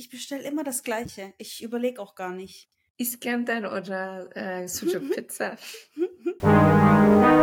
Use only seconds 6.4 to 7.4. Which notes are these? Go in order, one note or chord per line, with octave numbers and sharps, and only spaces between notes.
G2 D#3 G#3
G2 D#3 G#3
D#3 B3 D#4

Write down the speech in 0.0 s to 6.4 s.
Ich bestelle immer das Gleiche. Ich überlege auch gar nicht. Iskandar oder äh, Sujo Pizza.